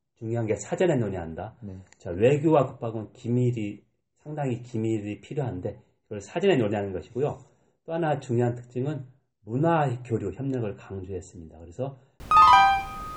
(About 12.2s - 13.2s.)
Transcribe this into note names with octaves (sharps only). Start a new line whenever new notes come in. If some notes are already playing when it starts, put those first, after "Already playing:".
D#6
A5
C6
B5
G5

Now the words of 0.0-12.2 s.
중요한 게 사전에 논의한다. 네. 자, 외교와 국방은 기밀이 상당히 기밀이 필요한데 그걸 사전에 논의하는 것이고요. 또 하나 중요한 특징은 문화 교류 협력을 강조했습니다. 그래서